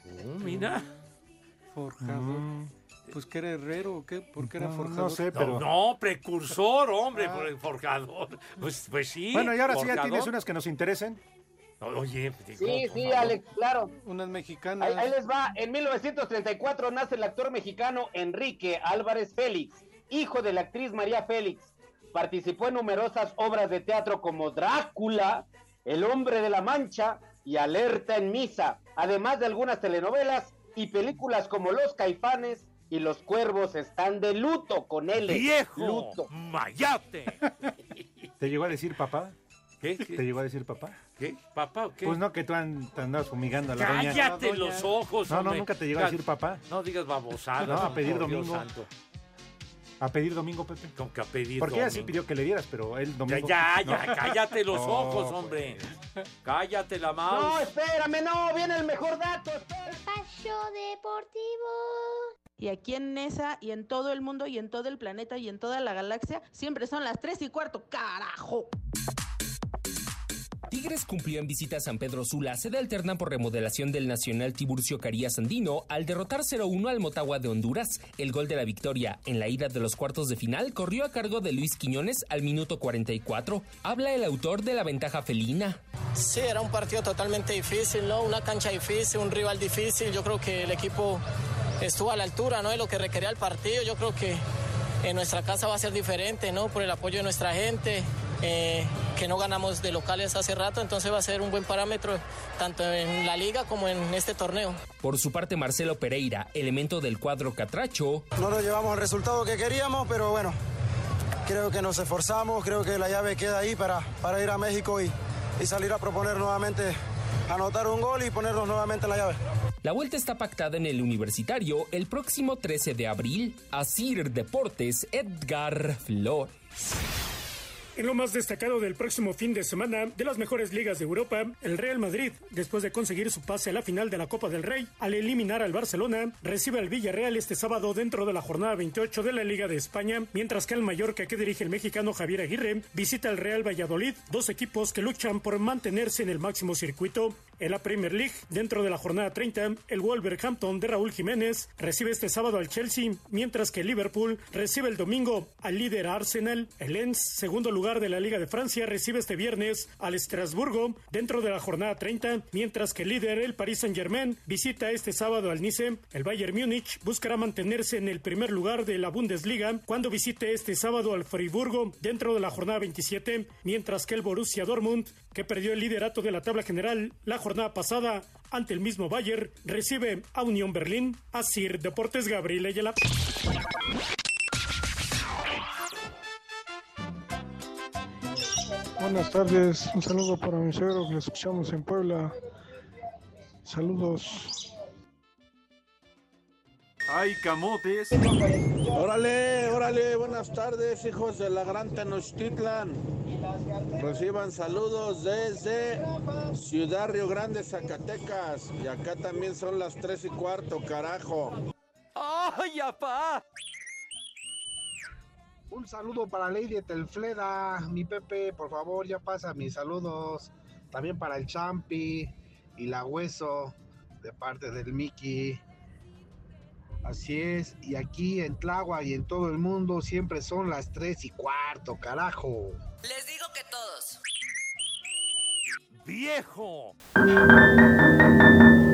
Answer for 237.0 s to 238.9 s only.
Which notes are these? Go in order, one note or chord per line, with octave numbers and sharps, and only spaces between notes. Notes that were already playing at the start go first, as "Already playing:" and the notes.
G3 G6
G6
D#2
G6
A6
D#2
A#6
D#3 A6
A#6
G3
A6
D#2
A6